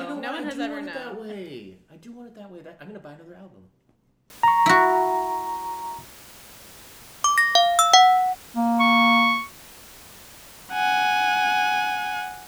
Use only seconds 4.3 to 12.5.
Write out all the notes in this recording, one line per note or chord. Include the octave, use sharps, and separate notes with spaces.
A#5 C#6
E4 F#4
D6
A#6
F5
E6
F#5
A#3
C#6
F#5 G#5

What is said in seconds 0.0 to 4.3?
You know No what? one I has do ever want it that way. I do want it that way. That, I'm gonna buy another album.